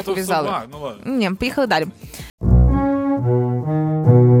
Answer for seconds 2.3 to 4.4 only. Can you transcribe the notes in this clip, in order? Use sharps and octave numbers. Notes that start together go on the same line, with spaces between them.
B1
C#4
B2
D#3
B2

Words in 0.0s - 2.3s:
то в'язали. собак. Ну ладно. Ні, поїхали далі.